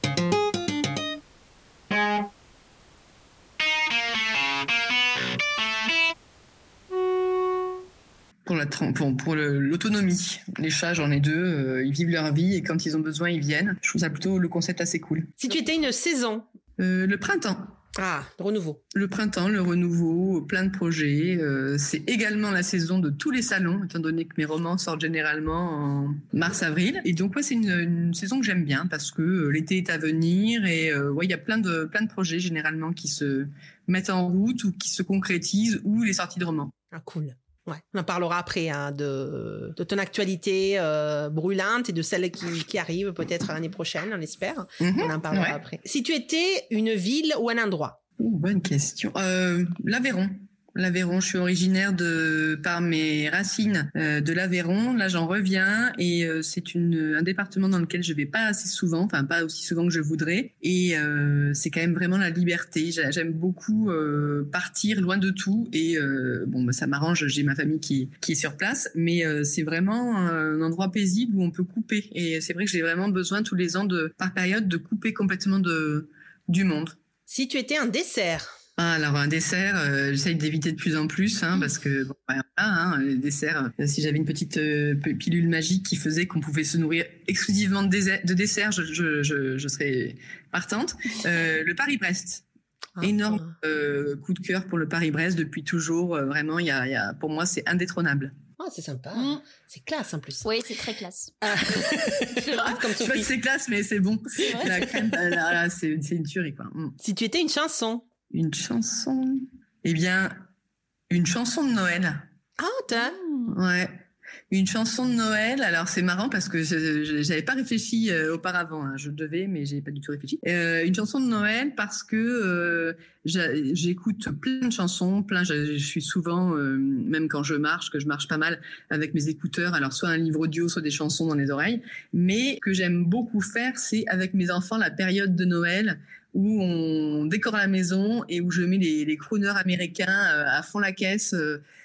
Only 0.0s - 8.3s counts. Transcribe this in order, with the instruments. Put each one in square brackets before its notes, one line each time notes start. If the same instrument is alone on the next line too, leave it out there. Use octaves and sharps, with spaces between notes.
[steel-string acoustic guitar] C#3
F3
G#4
F4
D4
C#3
D#5
[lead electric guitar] G#3
[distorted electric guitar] D#4
A#3
A3
C#3
A#3
B3
B1
D5
A3
E4
[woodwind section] F#4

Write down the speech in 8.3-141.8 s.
Pour la pour, pour l'autonomie. Les chats, j'en ai deux. Euh, ils vivent leur vie et quand ils ont besoin, ils viennent. Je trouve ça plutôt le concept assez cool. Si tu étais une saison. Euh, le printemps. Ah, le renouveau. Le printemps, le renouveau, plein de projets. Euh, c'est également la saison de tous les salons, étant donné que mes romans sortent généralement en mars-avril. Et donc, ouais, c'est une, une, saison que j'aime bien parce que euh, l'été est à venir et euh, ouais, il y a plein de plein de projets généralement qui se mettent en route ou qui se concrétisent ou les sorties de romans. Ah, cool. Ouais, on en parlera après hein, de, de ton actualité euh, brûlante et de celle qui, qui arrive peut-être l'année prochaine, on espère. Mhm, on en parlera après. Si tu étais une ville ou un endroit Bonne question. Euh, L'Aveyron l'Aveyron. Je suis originaire de par mes racines euh, de l'Aveyron. Là, j'en reviens et euh, c'est une un département dans lequel je vais pas assez souvent, enfin pas aussi souvent que je voudrais. Et euh, c'est quand même vraiment la liberté. J'aime beaucoup partir loin de tout et bon, bah, ça m'arrange. J'ai ma famille qui qui est sur place, mais c'est vraiment un endroit paisible où on peut couper. Et c'est vrai que j'ai vraiment besoin tous les ans de par période de couper complètement de du monde. Si tu étais un dessert ah, alors un dessert, euh, j'essaye d'éviter de plus en plus, hein, parce que bon, voilà, hein, les desserts. Euh, si j'avais une petite euh, pilule magique qui faisait qu'on pouvait se nourrir exclusivement de, de desserts, je, je, je, je, serais partante. Euh, le Paris-Brest. Ah, Énorme ah. coup de cœur pour le Paris-Brest depuis toujours. vraiment, il y a, y a, pour moi, c'est indétrônable. Ah, c'est sympa. Mm. C'est classe en plus. Oui, c'est très classe. Ah. Comme je sais pas c'est classe, mais c'est bon. La crème, c'est une tuerie quoi. Mm. Si tu étais une chanson, une chanson. Eh bien, une chanson de Noël. Ah, t'as Ouais. Une chanson de Noël. Alors c'est marrant parce que j'avais pas réfléchi euh, auparavant. Hein. Je devais, mais j'ai pas du tout réfléchi. Euh, une chanson de Noël parce que euh, j'écoute plein de chansons, plein. Je, suis souvent, même quand je marche, que je marche pas mal avec mes écouteurs. Alors soit un livre audio, soit des chansons dans les oreilles. Mais que j'aime beaucoup faire, c'est avec mes enfants la période de Noël où on décore la maison et où je mets les, les crooners américains euh, à fond la caisse euh,